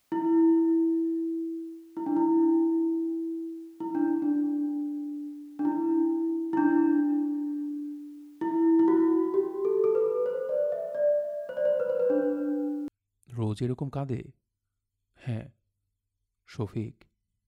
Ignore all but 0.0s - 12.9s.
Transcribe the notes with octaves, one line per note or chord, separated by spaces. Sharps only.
E4
E4
D4
E4
E4
D4
D4
D4
E4
E4
D4
E4
E4
F#4
G4
A4
A4
B4
C5
D5
E5
D5
C5
D5
C5
B4
C5
B4
D4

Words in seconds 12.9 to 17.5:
রোজ এরকম কাঁদে? হ্যাঁ শফিক।